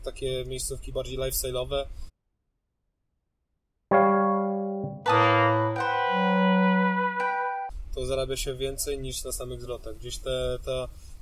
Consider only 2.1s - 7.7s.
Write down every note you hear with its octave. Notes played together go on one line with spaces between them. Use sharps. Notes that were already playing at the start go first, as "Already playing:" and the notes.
G3 C#5 F5
A2 A#3 B4 A5 D#6
B4 C5 F#5 G5
F#3
G5